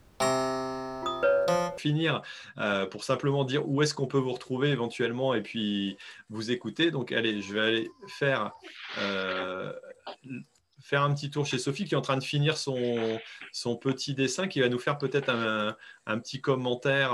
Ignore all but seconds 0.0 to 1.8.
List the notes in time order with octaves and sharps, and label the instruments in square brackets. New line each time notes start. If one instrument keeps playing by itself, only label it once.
[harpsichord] C3 A#5 [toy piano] G#5 C#6
[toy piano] F4 D#6
B4 C#5
[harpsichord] F3 [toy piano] C5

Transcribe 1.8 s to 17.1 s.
finir, euh, pour simplement dire où est-ce qu'on peut vous retrouver éventuellement, et puis vous écouter. Donc, allez, je vais aller faire, euh, faire un petit tour chez Sophie, qui est en train de finir son, son petit dessin, qui va nous faire peut-être un, petit commentaire